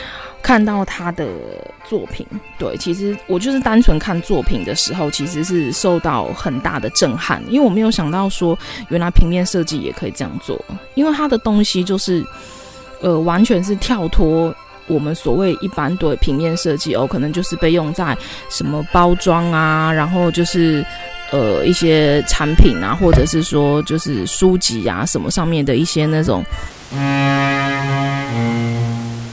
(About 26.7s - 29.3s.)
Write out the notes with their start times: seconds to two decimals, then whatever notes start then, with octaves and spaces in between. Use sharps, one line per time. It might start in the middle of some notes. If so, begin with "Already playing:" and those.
26.95 C#3
27.86 C#3
28.31 A#2